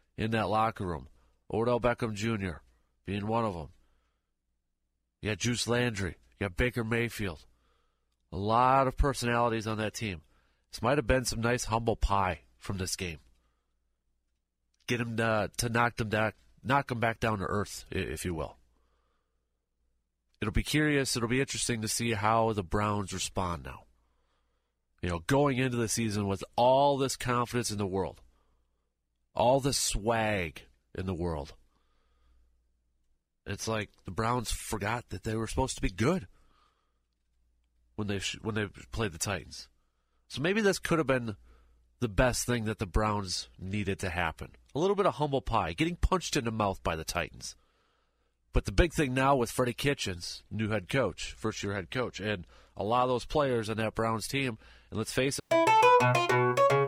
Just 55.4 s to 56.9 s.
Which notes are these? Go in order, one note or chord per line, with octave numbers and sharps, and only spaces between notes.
E4
A4
B4
B2
F4
B2
C#5
C#3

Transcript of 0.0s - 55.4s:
in that locker room. Odell Beckham Jr. being one of them. You got Juice Landry. You got Baker Mayfield. A lot of personalities on that team. This might have been some nice humble pie from this game. Get him to, to knock them down, knock them back down to earth, if you will. It'll be curious. It'll be interesting to see how the Browns respond now. You know, going into the season with all this confidence in the world, all this swag in the world. It's like the Browns forgot that they were supposed to be good when they when they played the Titans. So maybe this could have been the best thing that the Browns needed to happen. A little bit of humble pie, getting punched in the mouth by the Titans. But the big thing now with Freddie Kitchens, new head coach, first year head coach, and a lot of those players on that Browns team, and let's face